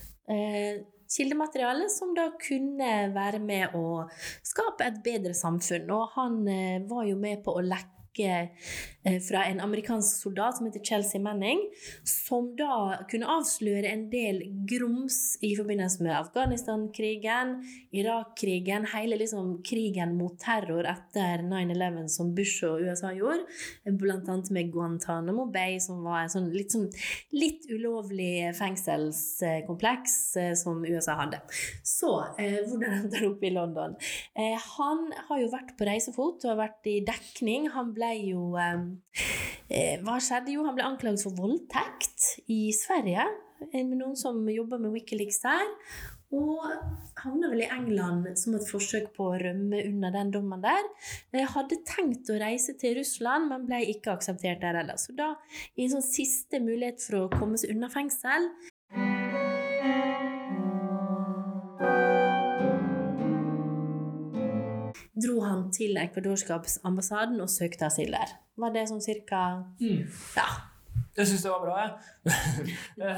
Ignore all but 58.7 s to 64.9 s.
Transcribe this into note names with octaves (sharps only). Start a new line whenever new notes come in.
G3 B3
C#5
C4 C#4
F#3 G3
F#3 B3 C#4 B4 G5
F2 D3 G3 C4 C#4
D#3 A3 A#3 C4 D4 D#4
A2 C#3 A3 C4